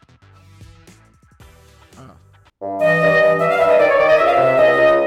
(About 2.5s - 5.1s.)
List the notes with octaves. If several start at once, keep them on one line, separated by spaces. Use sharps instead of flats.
G2
E3 D#5
G2
E3
G2 E5
F5
G2 E5
D#5
D#3 D5
C#5
D#3 D5
D#5
C#2 E5
F5
C3 E5
C#2 D#5
C#2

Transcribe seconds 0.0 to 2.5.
Ah.